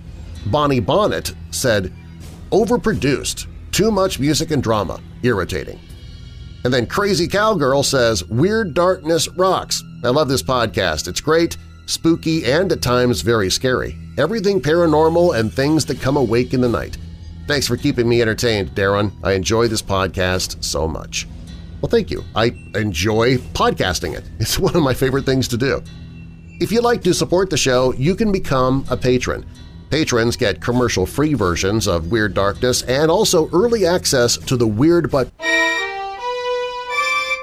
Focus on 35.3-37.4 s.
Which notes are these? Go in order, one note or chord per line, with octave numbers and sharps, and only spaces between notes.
E4 A#4 A#6 D7
G4
B4
C5 D6 A6 D7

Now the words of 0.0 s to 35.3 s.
Bonnie Bonnet said, Overproduced, too much music and drama, irritating. And then Crazy Cowgirl says, Weird Darkness rocks. I love this podcast. It's great, spooky, and at times very scary. Everything paranormal and things that come awake in the night. Thanks for keeping me entertained, Darren. I enjoy this podcast so much. Well, thank you. I enjoy podcasting it. It's one of my favorite things to do. If you'd like to support the show, you can become a patron. Patrons get commercial-free versions of Weird Darkness and also early access to the Weird But